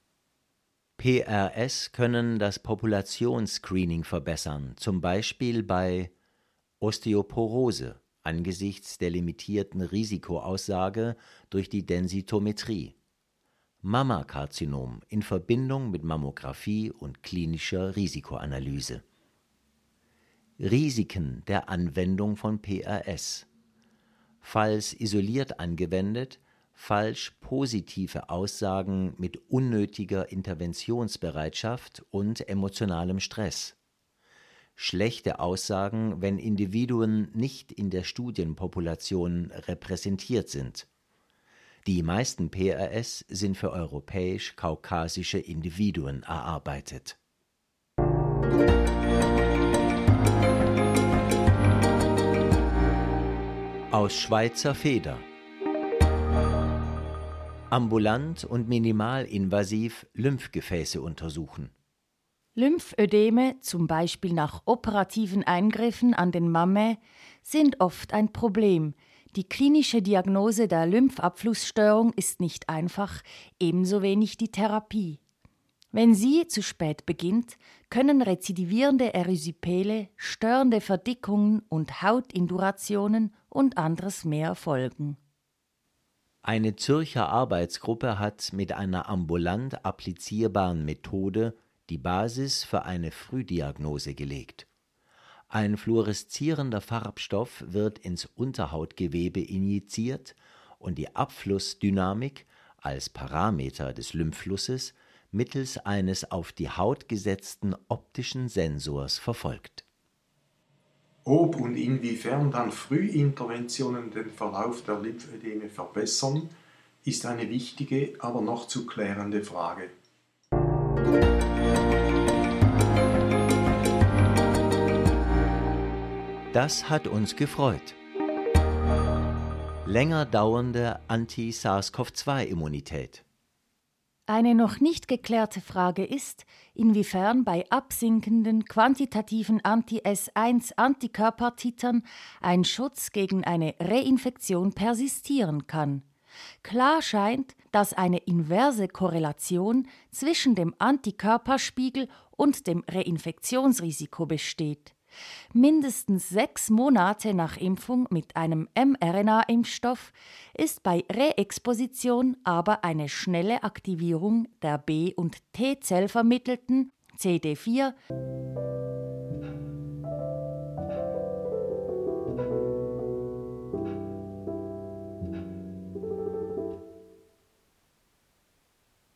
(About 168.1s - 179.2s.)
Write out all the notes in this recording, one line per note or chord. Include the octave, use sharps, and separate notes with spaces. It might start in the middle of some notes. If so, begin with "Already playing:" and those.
Already playing: C2 C3 E3 C5 E5
B4 D5
D2 D3
E5
D5
C5 E5
F#2 E3 D5 F#5
D5
C5 E5
B4 D5
B4
A4 C5
A4
G4 B4
F#4 A4
E4 G4
C2 B2 A4
B4
F#4 A4
F#4 A4
G2 E3 E4 G4
E4 G4
F#2 E3
G4
A4
G4
A4
G4
A4
G4
A4
E4 G4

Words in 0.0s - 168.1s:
PRS können das Populationsscreening verbessern, zum Beispiel bei Osteoporose angesichts der limitierten Risikoaussage durch die Densitometrie, Mammakarzinom in Verbindung mit Mammographie und klinischer Risikoanalyse. Risiken der Anwendung von PRS falls isoliert angewendet, falsch positive Aussagen mit unnötiger Interventionsbereitschaft und emotionalem Stress. Schlechte Aussagen, wenn Individuen nicht in der Studienpopulation repräsentiert sind. Die meisten PRS sind für europäisch-kaukasische Individuen erarbeitet. aus Schweizer Feder. Ambulant und minimalinvasiv Lymphgefäße untersuchen. Lymphödeme, zum Beispiel nach operativen Eingriffen an den Mamme, sind oft ein Problem. Die klinische Diagnose der Lymphabflussstörung ist nicht einfach, ebenso wenig die Therapie. Wenn sie zu spät beginnt, können rezidivierende Erysypele, störende Verdickungen und Hautindurationen und anderes mehr folgen. Eine Zürcher Arbeitsgruppe hat mit einer ambulant applizierbaren Methode die Basis für eine Frühdiagnose gelegt. Ein fluoreszierender Farbstoff wird ins Unterhautgewebe injiziert und die Abflussdynamik als Parameter des Lymphflusses mittels eines auf die Haut gesetzten optischen Sensors verfolgt. Ob und inwiefern dann Frühinterventionen den Verlauf der Lymphödeme verbessern, ist eine wichtige, aber noch zu klärende Frage. Das hat uns gefreut. Länger dauernde Anti-SARS-CoV-2-Immunität. Eine noch nicht geklärte Frage ist, inwiefern bei absinkenden quantitativen Anti-S1-Antikörpertitern ein Schutz gegen eine Reinfektion persistieren kann. Klar scheint, dass eine inverse Korrelation zwischen dem Antikörperspiegel und dem Reinfektionsrisiko besteht. Mindestens sechs Monate nach Impfung mit einem mRNA-Impfstoff ist bei Reexposition aber eine schnelle Aktivierung der B- und T-Zell vermittelten CD4